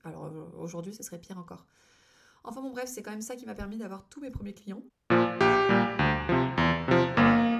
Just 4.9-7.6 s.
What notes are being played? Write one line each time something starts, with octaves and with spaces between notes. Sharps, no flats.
A#2 F3
A#1 G4
A#2 G3
D2
C3 F3
E2
C3 F3
G1 A#3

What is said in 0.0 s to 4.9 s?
Alors aujourd'hui, ce serait pire encore. Enfin bon bref, c'est quand même ça qui m'a permis d'avoir tous mes premiers clients.